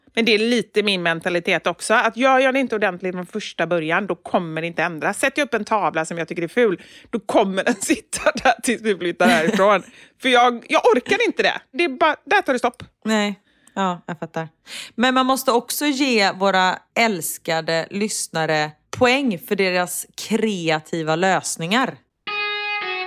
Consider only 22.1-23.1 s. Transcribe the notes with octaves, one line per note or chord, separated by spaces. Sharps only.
G#4
F#4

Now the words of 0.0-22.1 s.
Men det är lite min mentalitet också. Att gör jag det inte ordentligt från första början, då kommer det inte ändras. Sätter jag upp en tavla som jag tycker är ful, då kommer den sitta där tills vi flyttar härifrån. För jag, jag orkar inte det. det är bara, där tar det stopp. Nej, ja jag fattar. Men man måste också ge våra älskade lyssnare poäng för deras kreativa lösningar.